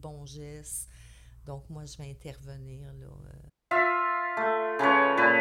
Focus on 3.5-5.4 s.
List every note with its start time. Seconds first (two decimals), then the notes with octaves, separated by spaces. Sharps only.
3.71 F4 E5 F5
4.37 A3
4.79 C#3 F3 B4 C#5
5.17 A#2 B4 A5